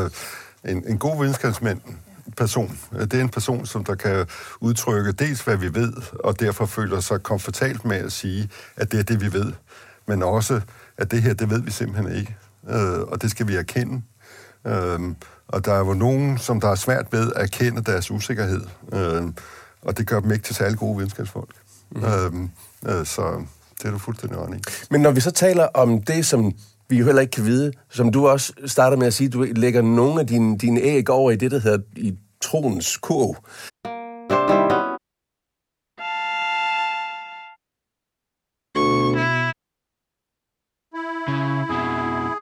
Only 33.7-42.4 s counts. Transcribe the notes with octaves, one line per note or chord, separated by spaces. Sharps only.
A#3
C3 D4 G4 C5
D#3 G3 E4 C5
B3 C#4 F#4
F5 A5
D2 B2 C#6
E4
E4
C#3
F2 B2 G#4